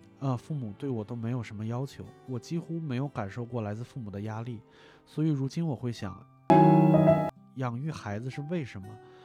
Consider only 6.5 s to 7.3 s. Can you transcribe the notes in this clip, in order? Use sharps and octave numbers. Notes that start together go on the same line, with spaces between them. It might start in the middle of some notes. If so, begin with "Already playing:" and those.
Already playing: D#3 F#3 C#4 E4 E5 G#5
D#5
E5